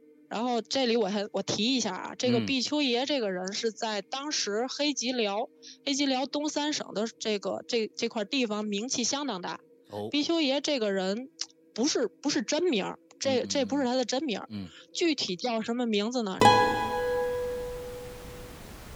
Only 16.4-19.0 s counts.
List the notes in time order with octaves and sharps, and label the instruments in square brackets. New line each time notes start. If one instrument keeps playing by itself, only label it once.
[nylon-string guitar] B4 G#5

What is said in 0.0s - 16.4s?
然后这里我还我提一下啊，这个嗯毕秋爷这个人是在当时黑吉辽黑吉辽东三省的这个这这块地方名气相当大。哦毕秋爷这个人不是不是真名儿，这嗯这不是他的真名儿，嗯具体叫什么名字呢？